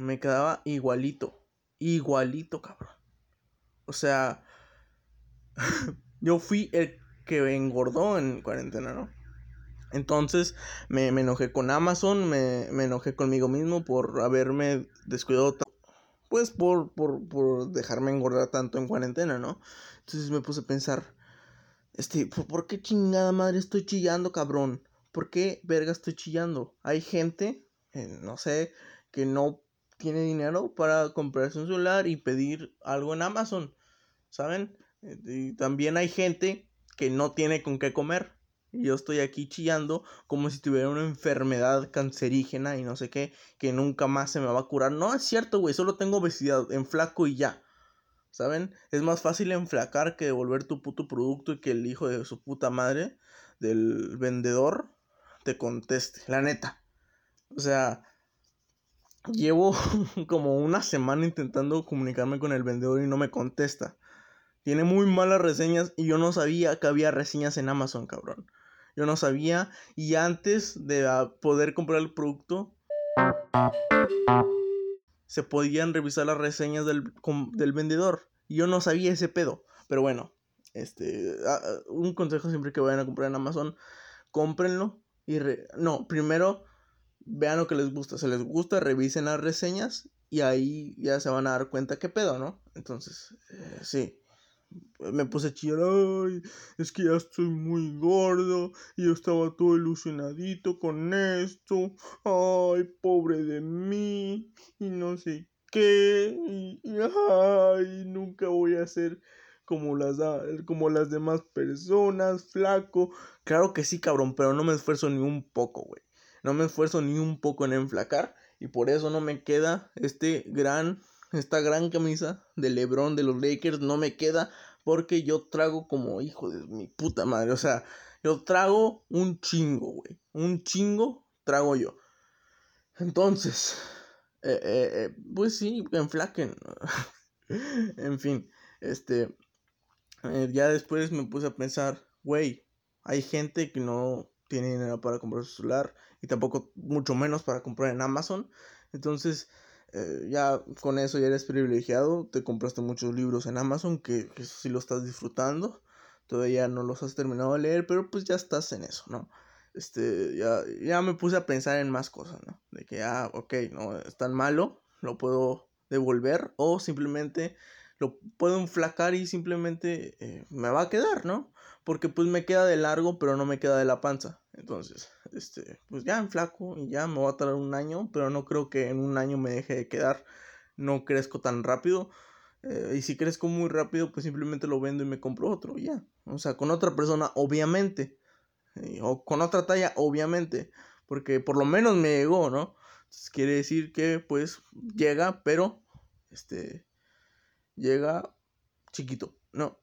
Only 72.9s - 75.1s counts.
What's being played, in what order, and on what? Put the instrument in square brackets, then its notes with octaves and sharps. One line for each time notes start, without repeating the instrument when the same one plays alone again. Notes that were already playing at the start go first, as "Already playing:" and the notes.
Already playing: [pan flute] D5
[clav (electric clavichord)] C3 F#3 C4
[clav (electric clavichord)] B2 [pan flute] E5
[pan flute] D5
[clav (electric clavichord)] A3 D4 [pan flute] C5
[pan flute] G4
[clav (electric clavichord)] B2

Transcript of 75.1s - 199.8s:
se podían revisar las reseñas del, del vendedor. Y yo no sabía ese pedo. Pero bueno, este, ah, ah, un consejo siempre que vayan a comprar en Amazon, cómprenlo y no, primero vean lo que les gusta, si les gusta, revisen las reseñas y ahí ya se van a dar cuenta qué pedo, ¿no? Entonces, eh, sí. Me puse a chillar, ay, es que ya estoy muy gordo y yo estaba todo ilusionadito con esto, ay, pobre de mí, y no sé qué, y, ay, nunca voy a ser como las, como las demás personas, flaco. Claro que sí, cabrón, pero no me esfuerzo ni un poco, güey. No me esfuerzo ni un poco en enflacar y por eso no me queda este gran esta gran camisa de LeBron de los Lakers no me queda porque yo trago como hijo de mi puta madre, o sea, yo trago un chingo, güey. Un chingo trago yo. Entonces, eh, eh, eh, pues sí, enflaquen. en fin, este, ya después me puse a pensar, güey, hay gente que no tiene dinero para comprar su celular y tampoco mucho menos para comprar en Amazon. Entonces, eh, ya con eso ya eres privilegiado, te compraste muchos libros en Amazon que, que sí lo estás disfrutando. Todavía no los has terminado de leer, pero pues ya estás en eso, ¿no? Este, ya, ya me puse a pensar en más cosas, ¿no? De que, ah, ok, no es tan malo, lo puedo devolver o simplemente lo puedo enflacar y simplemente eh, me va a quedar, ¿no? Porque pues me queda de largo, pero no me queda de la panza. Entonces, este, pues ya enflaco y ya me va a tardar un año, pero no creo que en un año me deje de quedar. No crezco tan rápido. Eh, y si crezco muy rápido, pues simplemente lo vendo y me compro otro, ya. O sea, con otra persona, obviamente. o con otra talla, obviamente. Porque por lo menos me llegó, ¿no? Entonces, quiere decir que pues llega, pero este llega chiquito, ¿no?